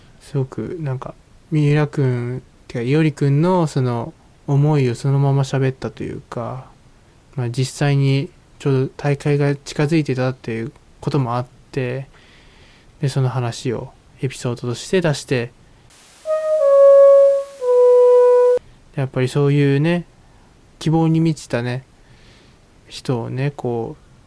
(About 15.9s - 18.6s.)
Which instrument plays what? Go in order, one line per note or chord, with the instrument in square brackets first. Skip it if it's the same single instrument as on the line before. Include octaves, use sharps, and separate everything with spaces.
[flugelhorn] D#5
C#5
B4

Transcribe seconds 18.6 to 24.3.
やっぱりそういうね希望に満ちたね人をねこ